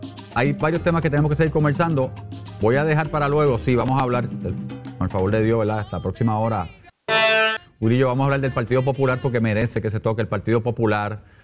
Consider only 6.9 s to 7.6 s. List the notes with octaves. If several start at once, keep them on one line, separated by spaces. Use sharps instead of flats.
A3